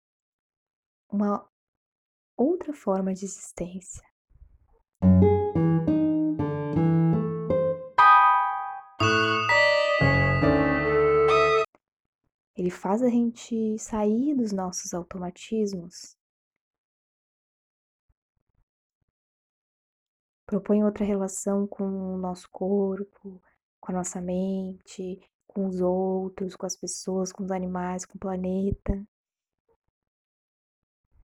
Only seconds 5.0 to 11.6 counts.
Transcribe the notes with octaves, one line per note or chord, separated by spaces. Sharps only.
F#2
G#4
E3
D#4
D3
E3
A3
C5
G5 G#5 B5 C#6 D#6
A2 C#6 D#6 F#6 E7
D5 D#5 A#5 B6
F#1 C#4
D2 D#3 A3 C#4 D5
A4
E5 D#6